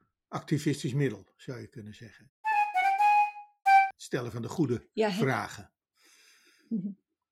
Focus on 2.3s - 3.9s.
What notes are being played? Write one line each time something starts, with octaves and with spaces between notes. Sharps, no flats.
A5
G#5
F#5
G5
G#5
G5